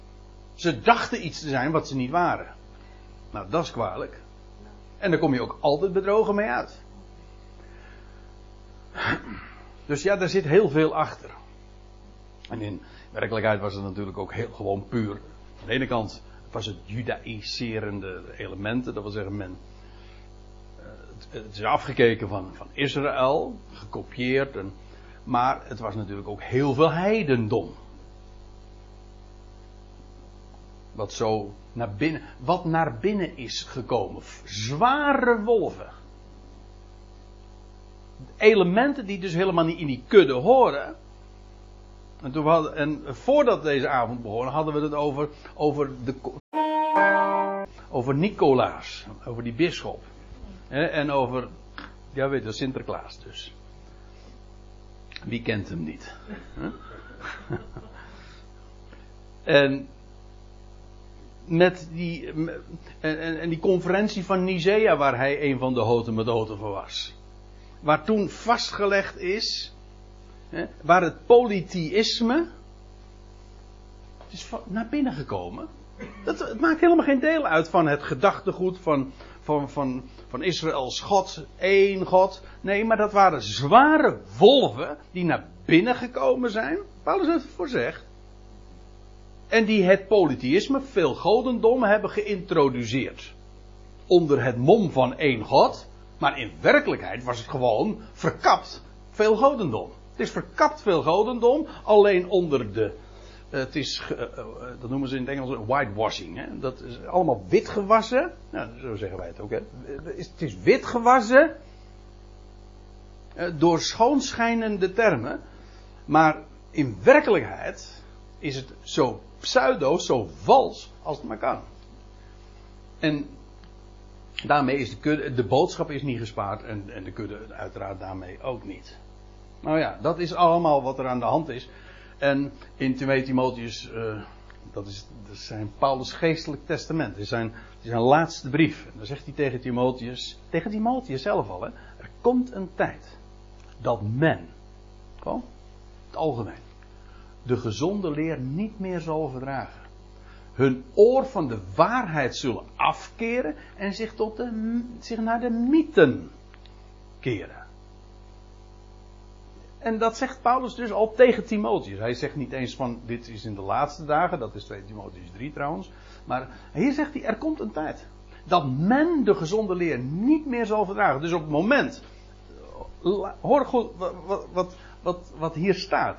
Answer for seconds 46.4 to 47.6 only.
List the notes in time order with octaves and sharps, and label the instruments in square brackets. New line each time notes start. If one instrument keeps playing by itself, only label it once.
[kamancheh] D#4 [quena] A#5
[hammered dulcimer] G3 G4 [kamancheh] D#4 E5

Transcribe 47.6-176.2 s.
over Nicolaas, over die bisschop. En over, ja weet je, Sinterklaas dus. Wie kent hem niet? en met die, en, en, die conferentie van Nicea, waar hij een van de hoten met van was waar toen vastgelegd is, hè, waar het polytheïsme is naar binnen gekomen. Dat, het maakt helemaal geen deel uit van het gedachtegoed van, van, van, van Israëls God, één God. Nee, maar dat waren zware wolven die naar binnen gekomen zijn. Paulus heeft het voorzegd. En die het polytheïsme, veel godendom, hebben geïntroduceerd. Onder het mom van één God. Maar in werkelijkheid was het gewoon verkapt veel godendom. Het is verkapt veel godendom, alleen onder de. Het is, uh, uh, dat noemen ze in het Engels whitewashing. Hè? Dat is allemaal wit gewassen. Nou, zo zeggen wij het ook. Hè? Het is wit gewassen. door schoonschijnende termen. Maar in werkelijkheid is het zo pseudo, zo vals als het maar kan. En Daarmee is de, de boodschap is niet gespaard en, en de kudde uiteraard daarmee ook niet. Nou ja, dat is allemaal wat er aan de hand is. En in 2 Timotheus, uh, dat, is, zijn Paulus geestelijk testament. Het is zijn, is laatste brief. En dan zegt hij tegen Timotheus, tegen Timotheus zelf al, hè, er komt een tijd dat men, het algemeen, de gezonde leer niet meer zal verdragen hun oor van de waarheid zullen afkeren en zich, tot de, zich naar de mythen keren. En dat zegt Paulus dus al tegen Timotheus. Hij zegt niet eens van dit is in de laatste dagen, dat is 2 Timotheus 3 trouwens. Maar hier zegt hij er komt een tijd dat men de gezonde leer niet meer zal verdragen. Dus op het moment, hoor goed wat, wat, wat, wat hier staat.